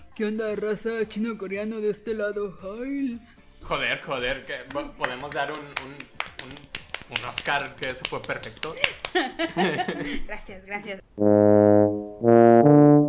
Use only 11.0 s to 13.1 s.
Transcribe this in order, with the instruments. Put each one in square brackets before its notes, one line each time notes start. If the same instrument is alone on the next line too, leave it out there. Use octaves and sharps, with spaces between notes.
[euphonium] G#2
A#2
D3